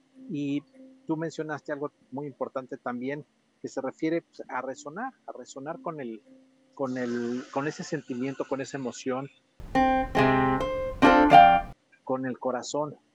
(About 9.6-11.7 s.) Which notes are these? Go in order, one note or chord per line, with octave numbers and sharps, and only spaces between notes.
C4
C3 G#3 C4
C5
C4 D4 F4 G#4 A4 C5
F2 D5 F5 G5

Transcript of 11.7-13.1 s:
con el corazón,